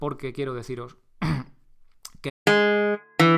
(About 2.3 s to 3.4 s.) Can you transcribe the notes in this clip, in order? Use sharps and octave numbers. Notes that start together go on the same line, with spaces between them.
G#3
E3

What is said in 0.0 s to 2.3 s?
porque quiero deciros que